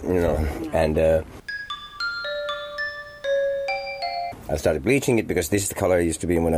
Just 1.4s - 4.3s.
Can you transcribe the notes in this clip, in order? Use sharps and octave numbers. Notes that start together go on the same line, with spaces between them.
G#6
D6
F6
D5
D6
A6
C#5
G5
F5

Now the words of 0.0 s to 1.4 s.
You know, and. Uh,